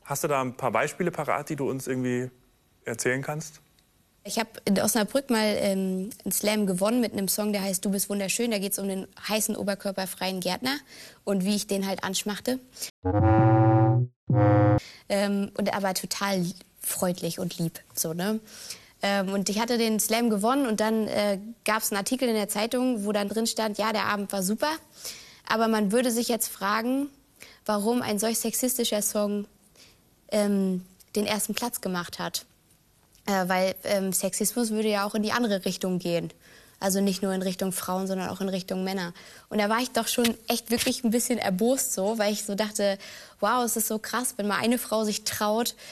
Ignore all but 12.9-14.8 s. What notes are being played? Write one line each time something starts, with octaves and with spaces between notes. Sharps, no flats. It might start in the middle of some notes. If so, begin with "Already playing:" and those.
F#2
G#2
F#2 A2
B2
G#2 B2